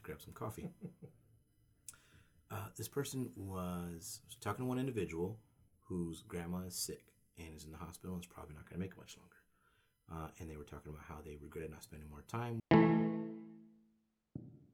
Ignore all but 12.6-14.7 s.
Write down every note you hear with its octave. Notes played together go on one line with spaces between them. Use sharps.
E3 A3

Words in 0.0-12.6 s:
grab some coffee. uh, this person was, was talking to one individual whose grandma is sick and is in the hospital and is probably not going to make it much longer. Uh, and they were talking about how they regretted not spending more time